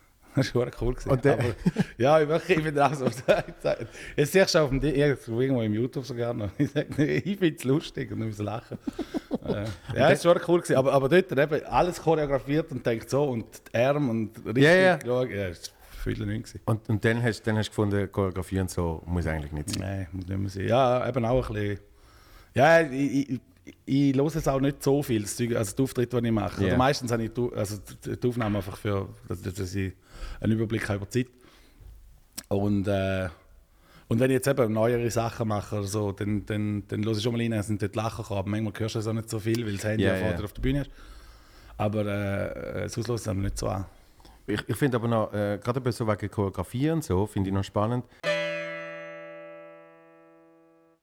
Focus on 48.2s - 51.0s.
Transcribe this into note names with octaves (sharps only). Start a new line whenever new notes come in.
E3 D5